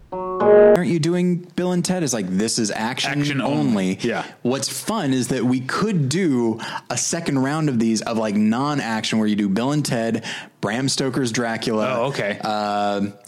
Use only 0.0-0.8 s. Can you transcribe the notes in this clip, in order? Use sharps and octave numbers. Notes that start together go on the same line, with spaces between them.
F#3
A#2 G#3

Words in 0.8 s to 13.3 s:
aren't you doing Bill and Ted? Is like, this is action, Action only. only. Yeah. What's fun is that we could do a second round of these of like non action where you do Bill and Ted, Bram Stoker's Dracula. Oh, okay. Uh,